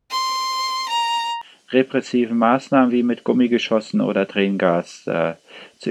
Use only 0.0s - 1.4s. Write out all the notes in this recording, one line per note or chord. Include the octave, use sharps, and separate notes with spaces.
C6
A#5